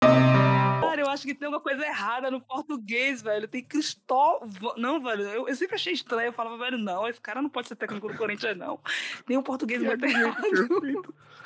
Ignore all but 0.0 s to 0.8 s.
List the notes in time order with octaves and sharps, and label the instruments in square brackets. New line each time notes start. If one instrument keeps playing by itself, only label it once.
[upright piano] C3 D#5
G3